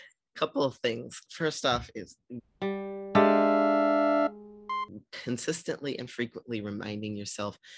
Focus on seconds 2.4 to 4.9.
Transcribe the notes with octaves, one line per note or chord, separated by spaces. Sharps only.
G3
G#3 D4 G4 A4 E5 F5
C6